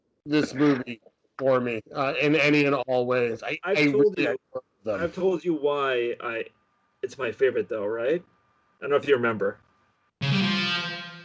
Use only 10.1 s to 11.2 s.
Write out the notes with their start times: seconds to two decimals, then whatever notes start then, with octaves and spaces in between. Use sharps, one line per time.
10.22 C#3
10.32 G3
10.42 F3